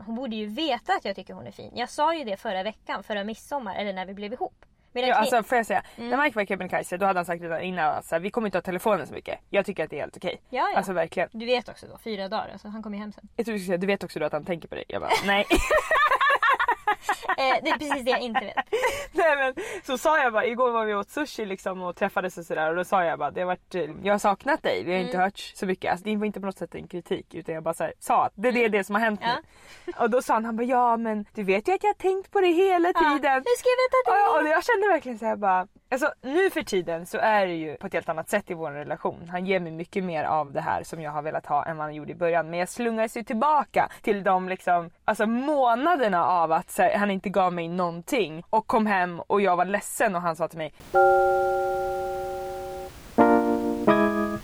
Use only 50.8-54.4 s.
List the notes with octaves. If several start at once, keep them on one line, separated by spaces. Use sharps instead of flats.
F#4 C#5 G5 F6
A#3 D4 F4 A#4
G#3 E4 D#5 D6 D#6 G#6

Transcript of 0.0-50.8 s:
Hon borde ju veta att jag tycker hon är fin. Jag sa ju det förra veckan, förra midsommar eller när vi blev ihop. Medan Ja, alltså får jag säga, när Mike var i Kebnekaise då hade han sagt redan innan att så här, vi kommer inte ha telefonen så mycket. Jag tycker att det är helt okej. Ja, ja. Alltså verkligen. Du vet också då, fyra dagar, alltså han kommer ju hem sen. Jag tror du skulle säga, du vet också då att han tänker på dig. Jag bara, nej. Eh, det är precis det jag inte vet. nej men så sa jag bara, igår var vi åt sushi liksom och träffades och sådär och då sa jag bara, det har varit, eh, jag har saknat dig, vi har inte hört så mycket. Alltså det var inte på något sätt en kritik utan jag bara här, sa att det är det, det som har hänt Ja. nu. Och då sa han, han bara, ja men du vet ju att jag har tänkt på det hela tiden. hur ska jag veta det? Ja, och jag kände verkligen så här bara, Alltså nu för tiden så är det ju på ett helt annat sätt i vår relation. Han ger mig mycket mer av det här som jag har velat ha än vad han gjorde i början. Men jag slungas ju tillbaka till de liksom, alltså månaderna av att här, han inte gav mig någonting och kom hem och jag var ledsen och han sa till mig